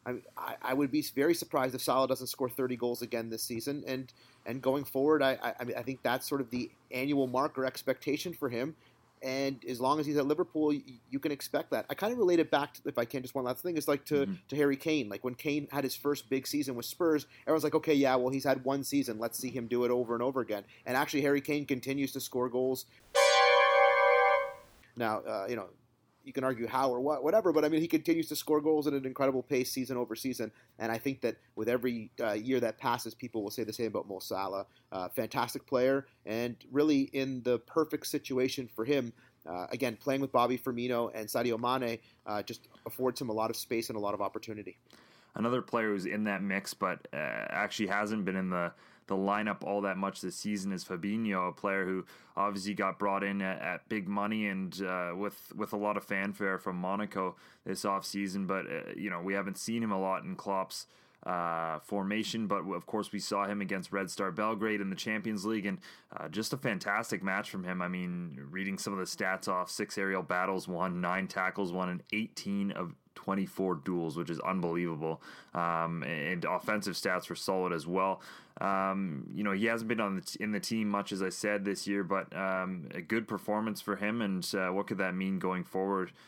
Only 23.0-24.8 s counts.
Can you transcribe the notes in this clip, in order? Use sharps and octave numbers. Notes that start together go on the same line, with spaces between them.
B4 C#5 D5 G5 C6 C#6